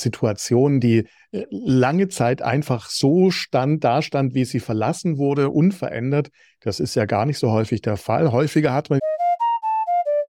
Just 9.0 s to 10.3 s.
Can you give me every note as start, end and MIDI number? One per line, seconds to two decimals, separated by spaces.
9.01 9.17 75
9.19 9.33 77
9.40 9.56 82
9.62 9.83 81
9.87 10.01 77
10.06 10.20 74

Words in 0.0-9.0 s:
Situation, die äh, lange Zeit einfach so stand, da stand, wie sie verlassen wurde, unverändert. Das ist ja gar nicht so häufig der Fall. Häufiger hat man